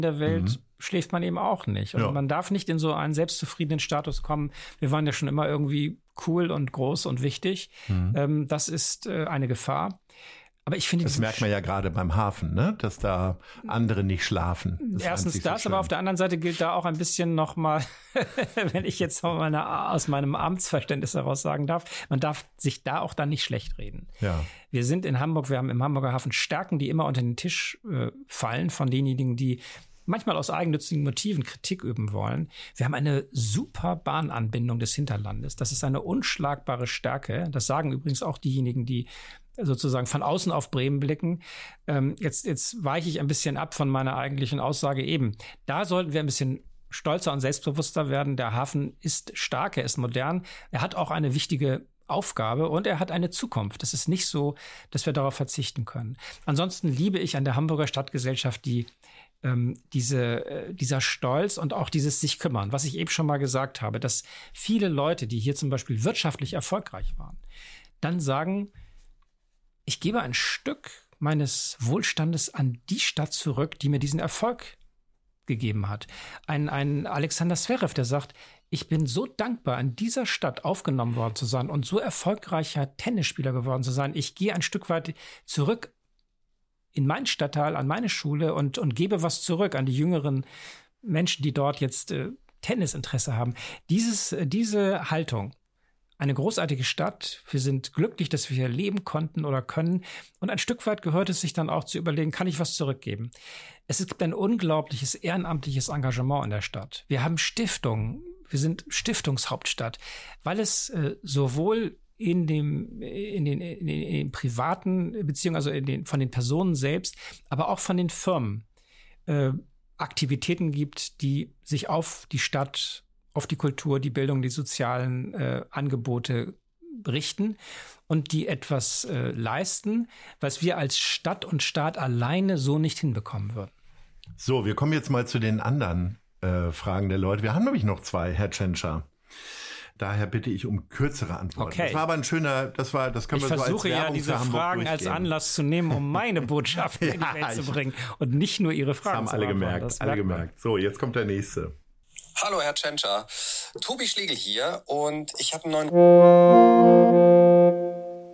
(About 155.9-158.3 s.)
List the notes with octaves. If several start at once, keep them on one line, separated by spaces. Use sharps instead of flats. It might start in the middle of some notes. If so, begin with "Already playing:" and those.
F3
F4
A#3
F3
F3